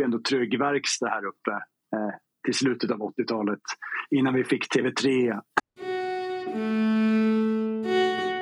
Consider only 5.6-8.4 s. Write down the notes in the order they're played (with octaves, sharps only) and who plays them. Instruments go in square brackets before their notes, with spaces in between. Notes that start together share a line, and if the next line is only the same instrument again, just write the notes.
[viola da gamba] F#4
A3
F#4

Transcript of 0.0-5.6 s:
ändå trygg verkstad här uppe. Eh, till slutet av 80-talet. Innan vi fick TV3